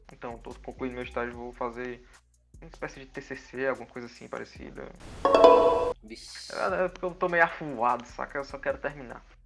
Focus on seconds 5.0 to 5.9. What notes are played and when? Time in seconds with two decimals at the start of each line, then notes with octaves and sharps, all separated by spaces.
5.25 C#5
5.34 E5
5.44 B4